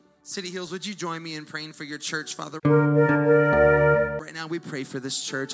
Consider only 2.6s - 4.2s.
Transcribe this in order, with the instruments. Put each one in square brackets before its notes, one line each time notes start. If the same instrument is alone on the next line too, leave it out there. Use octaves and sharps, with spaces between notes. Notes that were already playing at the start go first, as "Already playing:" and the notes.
[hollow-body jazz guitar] D3 [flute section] A#4
[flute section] A#4 D5
[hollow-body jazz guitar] D3
[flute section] A#4 D5
[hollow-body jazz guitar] D2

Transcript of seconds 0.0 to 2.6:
City Hills, would you join me in praying for your church, Father?